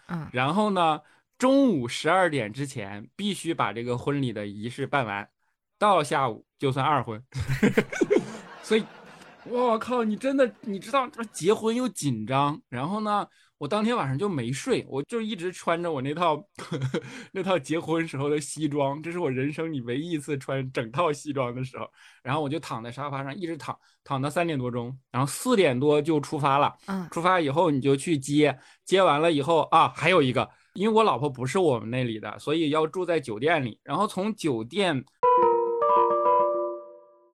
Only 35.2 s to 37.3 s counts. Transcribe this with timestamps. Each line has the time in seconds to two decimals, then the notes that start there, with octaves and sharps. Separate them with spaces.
35.23 A#4 B4 B5
35.37 F4 A#4 A#5
35.52 A#4
35.67 A#4
35.82 D5 D6
35.89 B5
35.96 F4 A#4 A#5
36.10 F4 D5 D6
36.25 B4 D5 B5
36.39 F4 D5 D6
36.54 F4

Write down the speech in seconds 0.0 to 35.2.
嗯，然后呢，中午十二点之前必须把这个婚礼的仪式办完，到下午就算二婚。所以，我靠，你真的你知道，结婚又紧张，然后呢，我当天晚上就没睡，我就一直穿着我那套那套结婚时候的西装，这是我人生里唯一一次穿整套西装的时候。然后我就躺在沙发上一直躺，躺到三点多钟，然后四点多就出发了。嗯，出发以后你就去接，接完了以后啊，还有一个，因为我老婆不是我们那里的，所以要住在酒店里，然后从酒店。